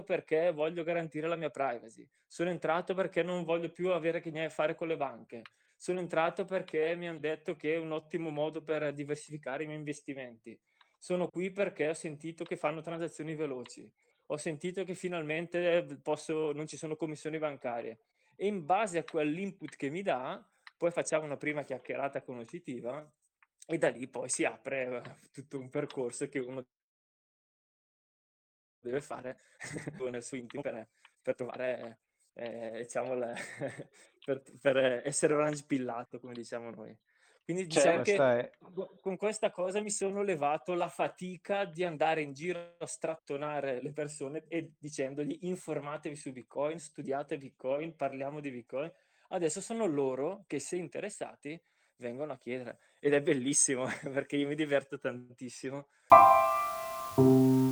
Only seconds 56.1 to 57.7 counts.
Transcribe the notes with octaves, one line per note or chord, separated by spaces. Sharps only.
E5 F5 G5 C6 D6
C3